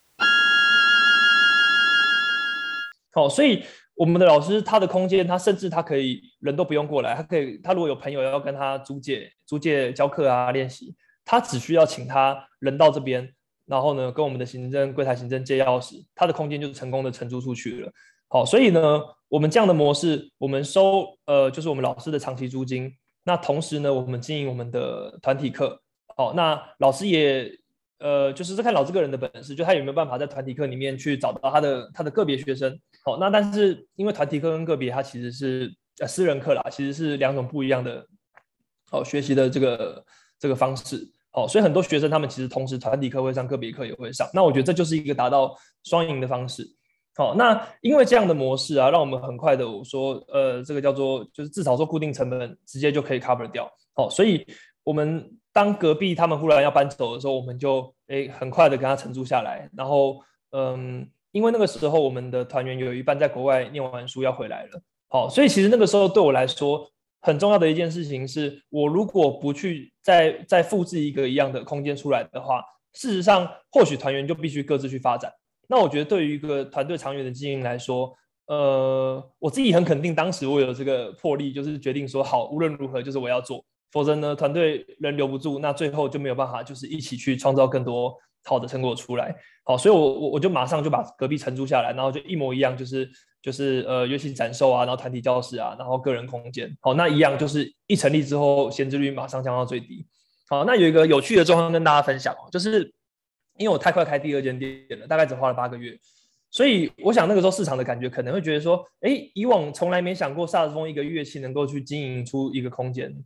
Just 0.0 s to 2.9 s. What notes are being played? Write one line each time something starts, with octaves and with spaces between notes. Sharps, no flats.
F6 G#6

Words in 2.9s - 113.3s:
好，所以我们的老师他的空间，他甚至他可以人都不用过来，他可以，他如果有朋友要跟他租借租借教课啊练习，他只需要请他人到这边，然后呢跟我们的行政柜台行政借钥匙，他的空间就成功的承租出去了。好，所以呢，我们这样的模式，我们收呃就是我们老师的长期租金。那同时呢，我们经营我们的团体课。好，那老师也呃，就是在看老师个人的本事，就他有没有办法在团体课里面去找到他的他的个别学生。好，那但是因为团体课跟个别，它其实是呃私人课啦，其实是两种不一样的好学习的这个这个方式。好，所以很多学生他们其实同时团体课会上，个别课也会上。那我觉得这就是一个达到双赢的方式。好，那因为这样的模式啊，让我们很快的我说，呃，这个叫做就是至少说固定成本直接就可以 cover 掉。好，所以我们当隔壁他们忽然要搬走的时候，我们就诶很快的跟他承租下来。然后，嗯，因为那个时候我们的团员有一半在国外念完书要回来了。好，所以其实那个时候对我来说很重要的一件事情是，我如果不去再再复制一个一样的空间出来的话，事实上或许团员就必须各自去发展。那我觉得，对于一个团队长远的经营来说，呃，我自己很肯定，当时我有这个魄力，就是决定说，好，无论如何，就是我要做，否则呢，团队人留不住，那最后就没有办法，就是一起去创造更多好的成果出来。好，所以我我我就马上就把隔壁承租下来，然后就一模一样，就是就是呃，乐器展售啊，然后团体教室啊，然后个人空间，好，那一样就是一成立之后，闲置率马上降到最低。好，那有一个有趣的状况跟大家分享哦，就是。因为我太快开第二间店了，大概只花了八个月，所以我想那个时候市场的感觉可能会觉得说，诶，以往从来没想过萨克斯风一个乐器能够去经营出一个空间。